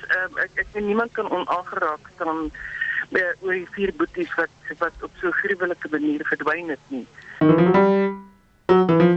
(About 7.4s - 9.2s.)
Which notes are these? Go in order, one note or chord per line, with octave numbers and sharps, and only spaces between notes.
D#3
E3
F3
F#3
G3
F#3
E3
F3